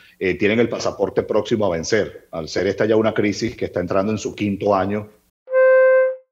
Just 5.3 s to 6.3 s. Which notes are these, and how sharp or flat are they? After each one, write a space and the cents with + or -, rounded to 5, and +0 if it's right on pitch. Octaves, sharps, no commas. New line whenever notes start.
C5 -10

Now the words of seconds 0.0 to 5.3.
eh, tienen el pasaporte próximo a vencer. Al ser esta ya una crisis que está entrando en su quinto año,